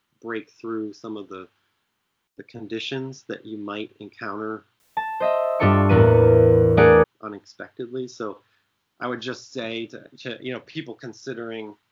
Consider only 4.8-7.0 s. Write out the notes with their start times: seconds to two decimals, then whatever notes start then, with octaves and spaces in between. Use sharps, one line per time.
4.97 A5
5.20 C5 D#5 E5
5.59 G2 D4 F4 A4 C#6 C#7
5.89 E2 A2 E3 A#3 B4 D#7
6.77 A3 D4 G#4 A#4 D5 F#5